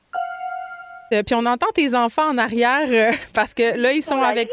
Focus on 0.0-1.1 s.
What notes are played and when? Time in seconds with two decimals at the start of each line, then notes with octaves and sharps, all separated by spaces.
0.13 F5 F#5 F6